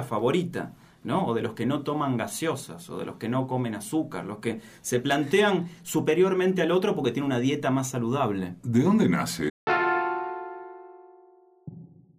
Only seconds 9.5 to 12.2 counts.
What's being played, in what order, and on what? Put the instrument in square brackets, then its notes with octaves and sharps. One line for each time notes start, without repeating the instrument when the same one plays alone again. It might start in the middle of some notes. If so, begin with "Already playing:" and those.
[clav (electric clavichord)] F4 F#4 A4